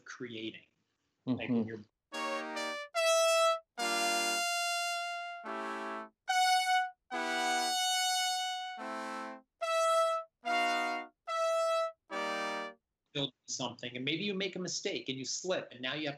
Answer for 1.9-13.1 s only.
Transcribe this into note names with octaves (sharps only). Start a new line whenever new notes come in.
A#3 D#4 G4 C#5
D5
E5
G3 A#3 D4 F4 F5
A3 C#4 E4 G4
F#5
B3 E4 G4 F#5
A3 C4 E4
E5
B3 D#4 F#4 F5
E5
G3 A#3 D#4 G4 D5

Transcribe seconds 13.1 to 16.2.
building something, and maybe you make a mistake and you slip, and now you have